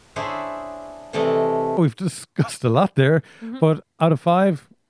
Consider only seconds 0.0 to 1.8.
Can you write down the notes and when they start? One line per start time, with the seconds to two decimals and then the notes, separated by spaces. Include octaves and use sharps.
0.16 D4 E4 G#4 C5 C#5 E5
1.13 C3 E3 A3 A4 D5 D#5